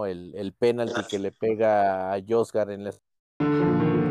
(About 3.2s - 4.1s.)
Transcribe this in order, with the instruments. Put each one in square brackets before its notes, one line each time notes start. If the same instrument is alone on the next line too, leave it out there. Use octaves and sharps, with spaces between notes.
[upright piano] D3 [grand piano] A3
[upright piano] F3
[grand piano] A#2
[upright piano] D#3
[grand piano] A#2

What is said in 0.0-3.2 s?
El, el penalti que le pega a Josgar en la,